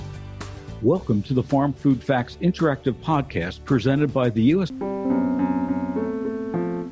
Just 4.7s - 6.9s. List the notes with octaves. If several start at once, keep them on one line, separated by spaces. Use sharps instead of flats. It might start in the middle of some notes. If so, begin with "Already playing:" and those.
Already playing: C4
G3
C4
F#2 B3
F#2
F#2
A3
A3
F3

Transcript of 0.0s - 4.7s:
Welcome to the Farm Food Facts Interactive Podcast presented by the U.S.